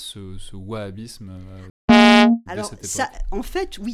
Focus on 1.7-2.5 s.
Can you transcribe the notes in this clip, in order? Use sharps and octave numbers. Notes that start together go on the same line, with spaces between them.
G#3 A#3